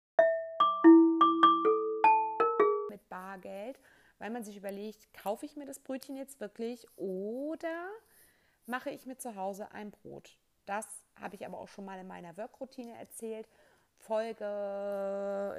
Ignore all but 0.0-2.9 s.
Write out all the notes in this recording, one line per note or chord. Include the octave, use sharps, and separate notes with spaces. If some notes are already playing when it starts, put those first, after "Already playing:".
E5
D6
E4
D6
D6
A4
A5
A#4
G#4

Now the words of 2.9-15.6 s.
mit Bargeld, weil man sich überlegt, kaufe ich mir das Brötchen jetzt wirklich oder mache ich mir zu Hause ein Brot. Das habe ich aber auch schon mal in meiner Workroutine erzählt. Folge,